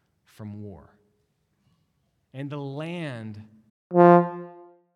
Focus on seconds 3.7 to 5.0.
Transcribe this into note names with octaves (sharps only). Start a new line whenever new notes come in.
F3